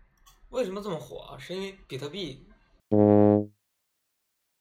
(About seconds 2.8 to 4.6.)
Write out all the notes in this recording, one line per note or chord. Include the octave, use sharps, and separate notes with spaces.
G#2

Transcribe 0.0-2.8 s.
为什么这么火啊？是因为比特币